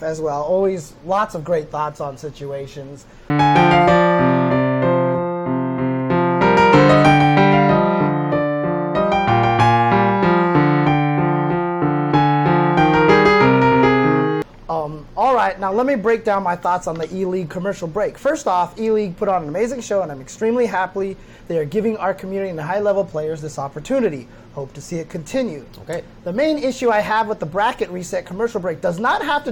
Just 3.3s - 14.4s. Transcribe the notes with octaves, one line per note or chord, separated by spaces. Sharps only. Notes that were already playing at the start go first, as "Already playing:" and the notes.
Already playing: D3
G#5
F3 G5
F5
F3 D5
C3
C3 D5
F3 C5
F3
C3
C3
F3
G3 A#4
A#4
D3 C5
D#5
D3 G5
G5
G3 G5
F5
F3 D#5
D3
D3 D5
F3
G3 D#5
G5
A#2 G5
G5
A#2 G#5
G3
F3
D3
D3 G5
F3
F3
D3
D3 G#5
F3
D#3 G5
A#4
G3 G#4
G#4
C3 A#4
A#4
C3
G#4
D#3